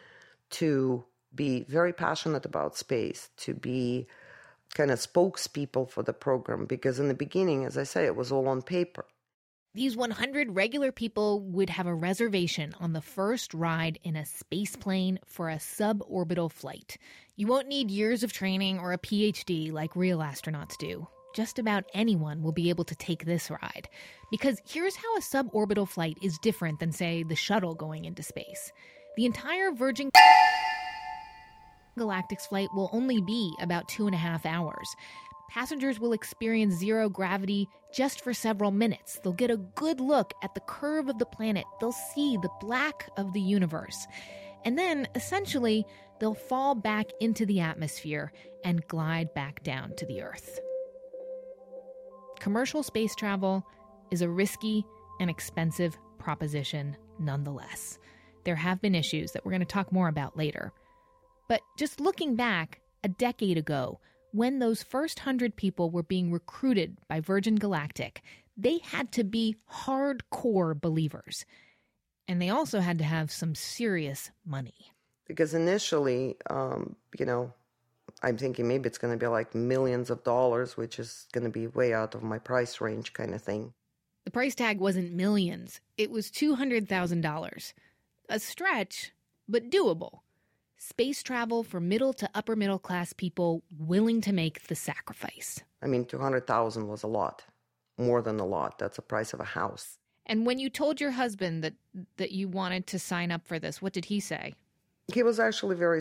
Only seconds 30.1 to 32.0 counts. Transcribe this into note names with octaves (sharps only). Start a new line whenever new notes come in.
F#5 G#5 A5 A6 B6 F7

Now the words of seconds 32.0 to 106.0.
Galactic's flight will only be about two and a half hours. Passengers will experience zero gravity just for several minutes. They'll get a good look at the curve of the planet. They'll see the black of the universe. And then, essentially, they'll fall back into the atmosphere and glide back down to the Earth. Commercial space travel is a risky and expensive proposition nonetheless. There have been issues that we're going to talk more about later. But just looking back a decade ago, when those first hundred people were being recruited by Virgin Galactic, they had to be hardcore believers. And they also had to have some serious money. Because initially, um, you know, I'm thinking maybe it's going to be like millions of dollars, which is going to be way out of my price range kind of thing. The price tag wasn't millions, it was $200,000. A stretch, but doable. Space travel for middle to upper middle class people willing to make the sacrifice. I mean, 200,000 was a lot, more than a lot. That's the price of a house. And when you told your husband that that you wanted to sign up for this, what did he say? He was actually very